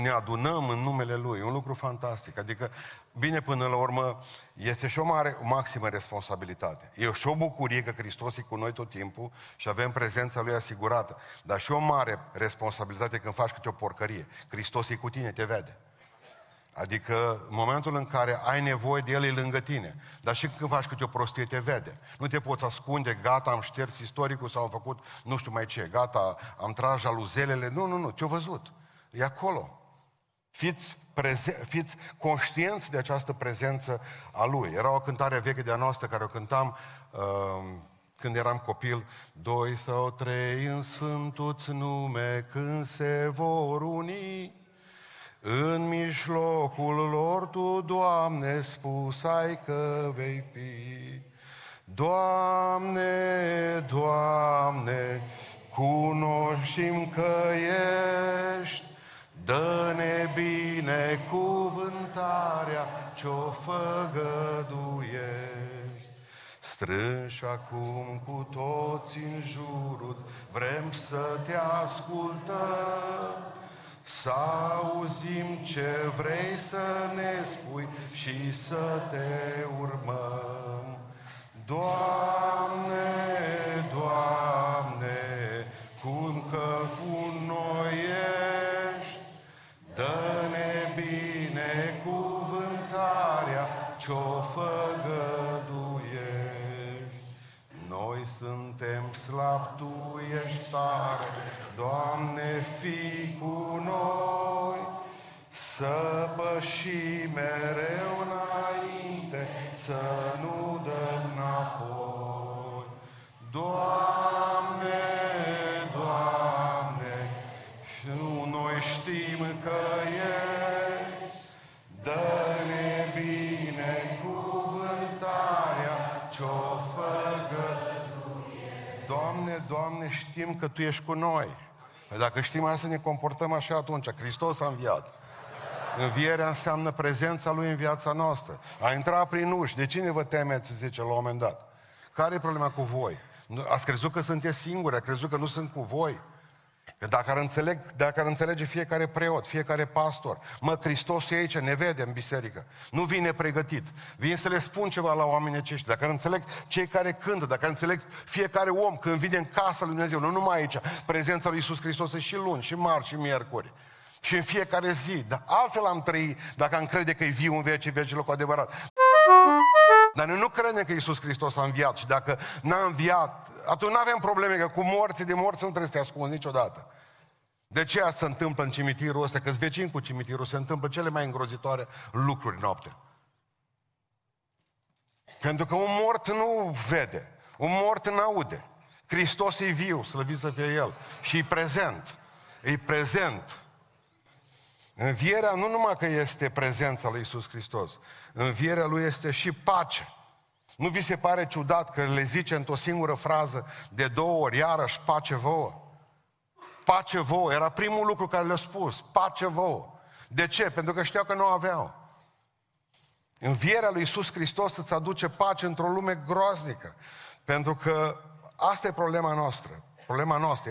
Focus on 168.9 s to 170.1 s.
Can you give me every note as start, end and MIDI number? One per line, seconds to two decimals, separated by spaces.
168.98 169.12 72
169.13 169.26 75
169.28 169.45 66
169.46 169.58 62
169.59 169.71 83
169.75 169.89 75
169.90 170.04 69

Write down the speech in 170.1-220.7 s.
Dar noi nu credem că Iisus Hristos a înviat. Și dacă n-a înviat, atunci nu avem probleme, că cu morții de morți nu trebuie să te ascunzi niciodată. De ce se întâmplă în cimitirul ăsta? Că-s vecin cu cimitirul, se întâmplă cele mai îngrozitoare lucruri noapte. Pentru că un mort nu vede, un mort nu aude. Hristos e viu, slăvit să fie El. Și e prezent. E prezent. Învierea nu numai că este prezența lui Isus Hristos, învierea lui este și pace. Nu vi se pare ciudat că le zice într-o singură frază de două ori, iarăși pace vouă? Pace vouă, era primul lucru care le-a spus, pace vouă. De ce? Pentru că știau că nu o aveau. Învierea lui Isus Hristos îți aduce pace într-o lume groaznică. Pentru că asta e problema noastră. Problema noastră.